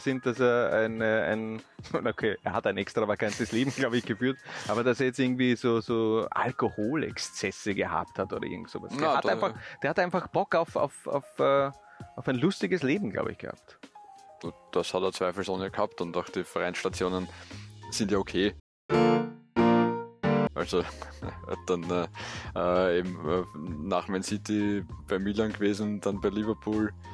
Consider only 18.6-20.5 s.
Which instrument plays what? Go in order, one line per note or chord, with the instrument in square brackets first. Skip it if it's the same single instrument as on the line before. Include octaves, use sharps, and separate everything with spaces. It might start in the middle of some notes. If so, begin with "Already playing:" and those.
[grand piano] D3 F3 A#3 A4
A#2 F3 A#3 D4 A#4
D3 G3 A#3